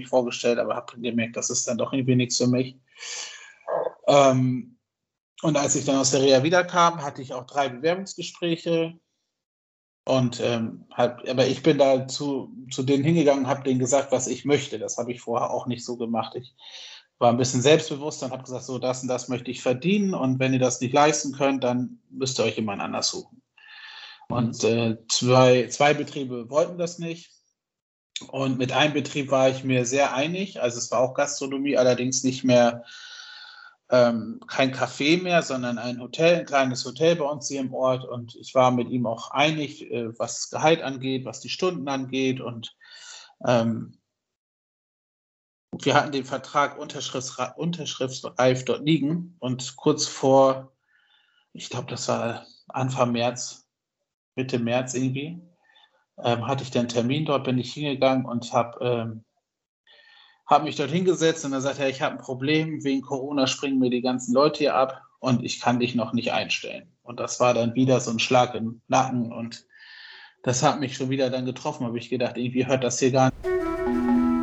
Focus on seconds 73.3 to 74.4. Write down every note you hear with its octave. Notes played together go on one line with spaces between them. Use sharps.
F#4 E5
E4
E5
F#4
B3
E4
F#4
B3 E4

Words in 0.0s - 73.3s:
mich vorgestellt, aber habe gemerkt, das ist dann doch irgendwie nichts für mich. Ähm, und als ich dann aus der Reha wiederkam, hatte ich auch drei Bewerbungsgespräche. Und ähm, hab, aber ich bin da zu, zu denen hingegangen und habe denen gesagt, was ich möchte. Das habe ich vorher auch nicht so gemacht. Ich war ein bisschen selbstbewusst und habe gesagt, so das und das möchte ich verdienen. Und wenn ihr das nicht leisten könnt, dann müsst ihr euch jemand anders suchen. Und äh, zwei, zwei Betriebe wollten das nicht. Und mit einem Betrieb war ich mir sehr einig. Also es war auch Gastronomie, allerdings nicht mehr ähm, kein Café mehr, sondern ein Hotel, ein kleines Hotel bei uns hier im Ort. Und ich war mit ihm auch einig, äh, was das Gehalt angeht, was die Stunden angeht. Und ähm, wir hatten den Vertrag unterschriftsreif dort liegen. Und kurz vor, ich glaube, das war Anfang März, Mitte März irgendwie, ähm, hatte ich den Termin dort, bin ich hingegangen und habe ähm, hab mich dort hingesetzt und dann sagte er, ich habe ein Problem, wegen Corona springen mir die ganzen Leute hier ab und ich kann dich noch nicht einstellen. Und das war dann wieder so ein Schlag im Nacken und das hat mich schon wieder dann getroffen, habe ich gedacht, irgendwie hört das hier gar